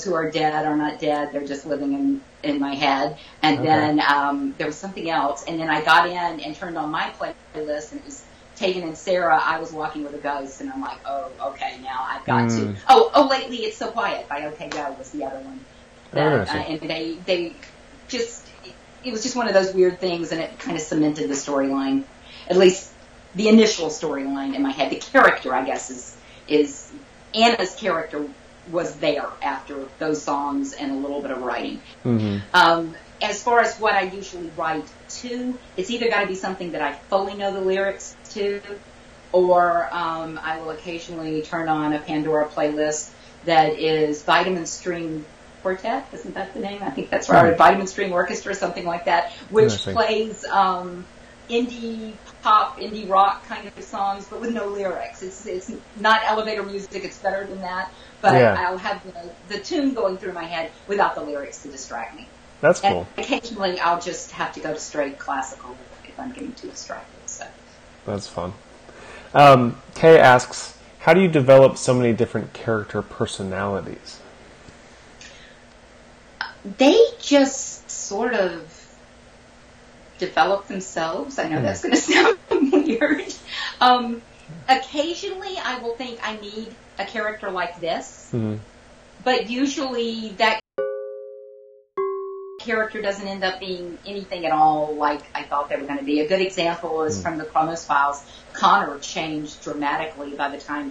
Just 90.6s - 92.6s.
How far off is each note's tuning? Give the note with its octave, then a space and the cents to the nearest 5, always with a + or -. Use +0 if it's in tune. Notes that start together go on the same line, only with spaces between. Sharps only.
G#4 +0 C5 +35
G4 -15 C#6 +0